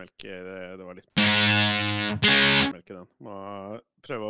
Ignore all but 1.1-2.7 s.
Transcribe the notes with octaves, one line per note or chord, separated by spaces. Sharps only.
G#2
G#3 C#4